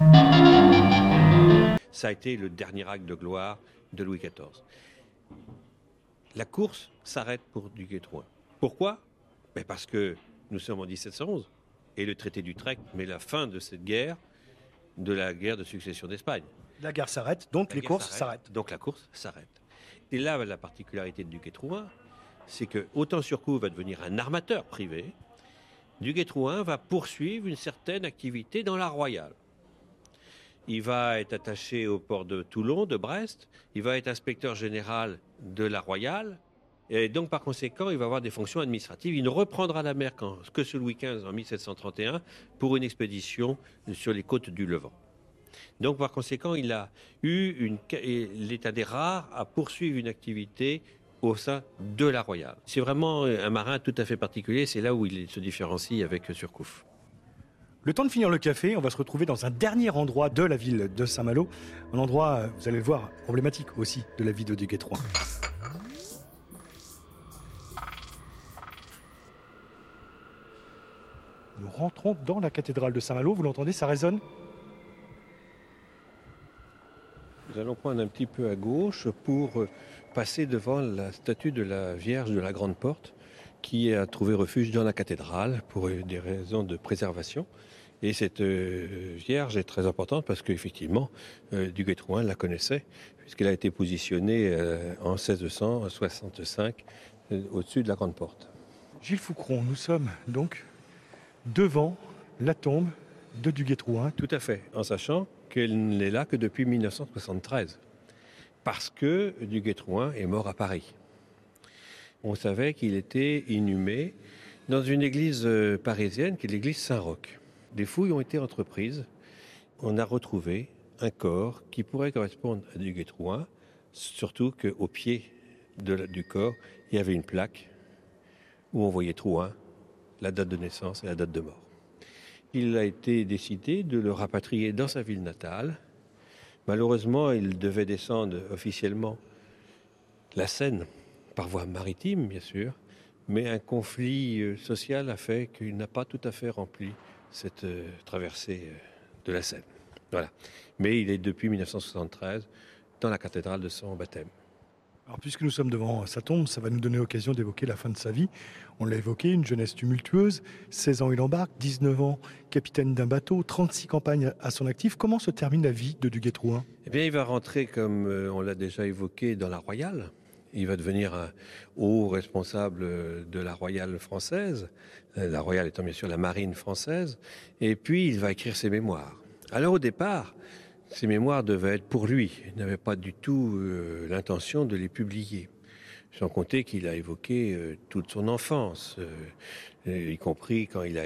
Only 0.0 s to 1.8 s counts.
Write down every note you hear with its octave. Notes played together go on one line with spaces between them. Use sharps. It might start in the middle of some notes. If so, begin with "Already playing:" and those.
Already playing: D#3
C#4 F#5
F4 F5
F5
G2 F#5
G2 G5
G2 G5
D#3
F3
A3